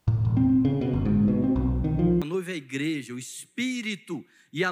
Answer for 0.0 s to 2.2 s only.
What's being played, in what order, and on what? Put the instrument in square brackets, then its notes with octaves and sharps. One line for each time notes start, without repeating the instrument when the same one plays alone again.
[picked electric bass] A2
E1
C4
C#3
B2
G1
G#2
B2
C4
B1
D#3
F3